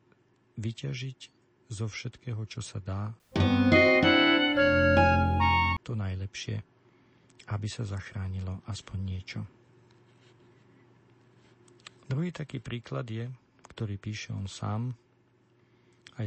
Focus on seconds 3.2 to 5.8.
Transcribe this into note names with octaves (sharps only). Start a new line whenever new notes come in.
G2 B3 C4
F#4 D#5 C7
D4 E4 F#5
F1 C#5 F6
G#5
A#5 C#6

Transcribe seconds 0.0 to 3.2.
vyťažiť zo všetkého, čo sa dá,